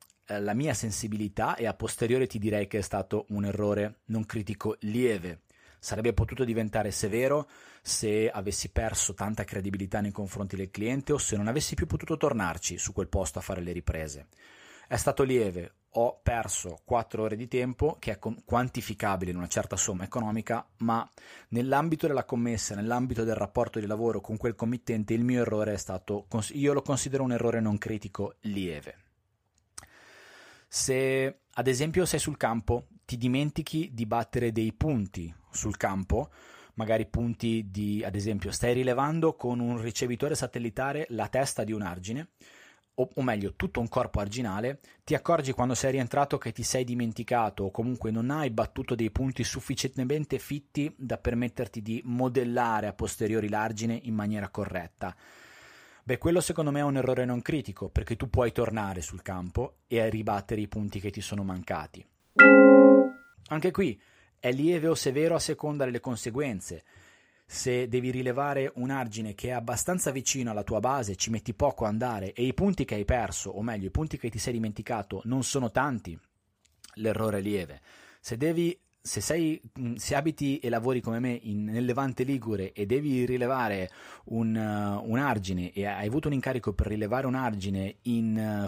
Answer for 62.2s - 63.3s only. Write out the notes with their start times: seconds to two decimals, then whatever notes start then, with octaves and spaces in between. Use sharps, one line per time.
62.39 G#3 C4 C#4 F6 B6 E7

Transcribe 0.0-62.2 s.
eh, la mia sensibilità e a posteriore ti direi che è stato un errore non critico lieve Sarebbe potuto diventare severo se avessi perso tanta credibilità nei confronti del cliente o se non avessi più potuto tornarci su quel posto a fare le riprese. È stato lieve, ho perso 4 ore di tempo che è quantificabile in una certa somma economica, ma nell'ambito della commessa, nell'ambito del rapporto di lavoro con quel committente, il mio errore è stato, io lo considero un errore non critico lieve. Se ad esempio sei sul campo, ti dimentichi di battere dei punti sul campo, magari punti di, ad esempio, stai rilevando con un ricevitore satellitare la testa di un argine, o, o, meglio, tutto un corpo arginale, ti accorgi quando sei rientrato che ti sei dimenticato o comunque non hai battuto dei punti sufficientemente fitti da permetterti di modellare a posteriori l'argine in maniera corretta. Beh, quello secondo me è un errore non critico, perché tu puoi tornare sul campo e ribattere i punti che ti sono mancati.